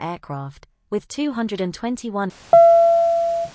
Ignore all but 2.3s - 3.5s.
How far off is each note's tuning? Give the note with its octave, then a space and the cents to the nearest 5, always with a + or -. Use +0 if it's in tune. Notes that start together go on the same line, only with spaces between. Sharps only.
E5 +40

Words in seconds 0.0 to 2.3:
aircraft, with 221